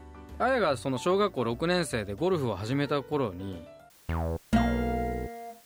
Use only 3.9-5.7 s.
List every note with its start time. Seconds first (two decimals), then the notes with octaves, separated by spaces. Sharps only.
4.09 E2
4.53 B1 A#3 F5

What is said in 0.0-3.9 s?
あやがその小学校6年生でゴルフを始めた頃に